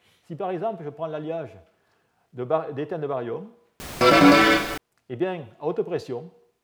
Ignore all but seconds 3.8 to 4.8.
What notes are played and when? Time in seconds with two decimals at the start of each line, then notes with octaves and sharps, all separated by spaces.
4.01 A#2
4.11 G#2
4.21 F#2
4.32 G#2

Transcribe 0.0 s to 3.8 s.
si par exemple je prends l'alliage d'éthène de, barium,